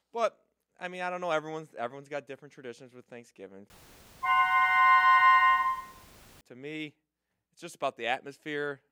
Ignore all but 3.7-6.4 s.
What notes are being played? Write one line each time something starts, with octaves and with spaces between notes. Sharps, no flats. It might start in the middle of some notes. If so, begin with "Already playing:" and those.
F#5 A#5 C6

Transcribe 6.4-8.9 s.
To me, it's just about the atmosphere.